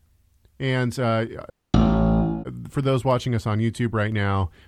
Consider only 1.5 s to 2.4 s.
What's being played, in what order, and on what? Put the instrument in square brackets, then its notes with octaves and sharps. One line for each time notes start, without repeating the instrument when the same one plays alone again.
[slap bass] A1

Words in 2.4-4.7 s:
for those watching us on YouTube right now,